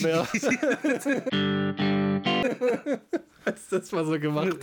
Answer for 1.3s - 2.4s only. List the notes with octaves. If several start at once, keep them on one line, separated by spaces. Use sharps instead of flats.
G2 D3 G3
G2 D3 G3
D3 G3 B3 F4